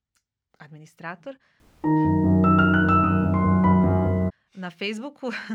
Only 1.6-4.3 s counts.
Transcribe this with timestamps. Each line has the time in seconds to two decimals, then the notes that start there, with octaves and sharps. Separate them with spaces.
1.84 D#3 A#5
2.04 F#2
2.24 F#2
2.44 D#3 E6
2.59 F6
2.64 D#3
2.74 F#6
2.83 F#2
2.89 E6
3.03 F#2 D#6
3.24 F#2
3.34 C6
3.44 F#2
3.64 F#2 B5
3.84 F#2
4.04 F#2